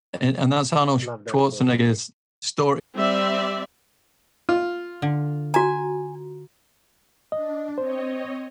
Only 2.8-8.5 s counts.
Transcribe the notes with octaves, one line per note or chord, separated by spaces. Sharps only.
G3 C4 D5 E5
F4
D3
F#4 G#5 A#5
D4 D#5
C4 C5 C#5 D#5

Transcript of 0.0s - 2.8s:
and, and that's Arnold Schwarzenegger's story.